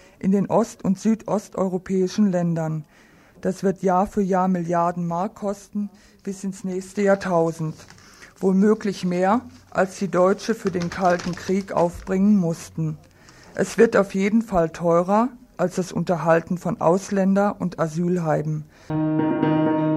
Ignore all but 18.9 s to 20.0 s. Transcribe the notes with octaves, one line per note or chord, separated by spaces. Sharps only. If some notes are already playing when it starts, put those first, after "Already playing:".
Already playing: D#3
D#3
D#3
D#3
D#3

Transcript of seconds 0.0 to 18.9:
in den ost- und südosteuropäischen Ländern. Das wird Jahr für Jahr Milliarden Mark kosten bis ins nächste Jahrtausend womöglich mehr, als die Deutsche für den Kalten Krieg aufbringen mussten. Es wird auf jeden Fall teurer als das Unterhalten von Ausländer- und Asylheimen.